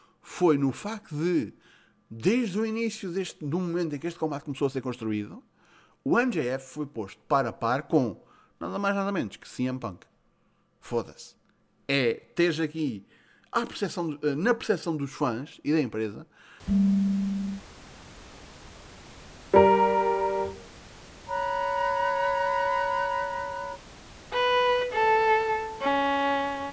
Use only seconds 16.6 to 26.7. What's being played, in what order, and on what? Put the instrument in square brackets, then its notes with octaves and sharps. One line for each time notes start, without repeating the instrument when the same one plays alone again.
[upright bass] G3 A3
[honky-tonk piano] G3 A#4
[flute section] C#5 A#5 B5 F#6
[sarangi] B4
A4
C#4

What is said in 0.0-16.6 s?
foi no facto de, desde o início deste, do momento em que este combate começou a ser construído, o MJF foi posto par a par com nada mais nada menos que CM Punk. Foda-se. É, teres aqui à percepção, eh, na percepção dos fãs e da empresa,